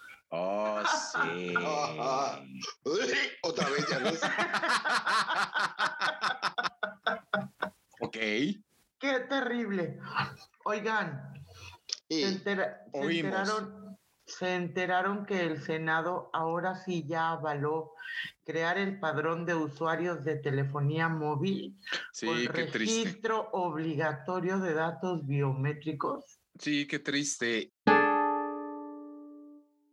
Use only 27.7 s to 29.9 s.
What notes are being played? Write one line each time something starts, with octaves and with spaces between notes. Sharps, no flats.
D4 G#4 A4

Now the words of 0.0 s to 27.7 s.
Oh, sí. Otra vez ya ves. ok. Qué terrible. Oigan, se, enteraron, se enteraron que el Senado ahora sí ya avaló crear el padrón de usuarios de telefonía móvil sí, con qué registro obligatorio de datos biométricos. Sí, qué triste.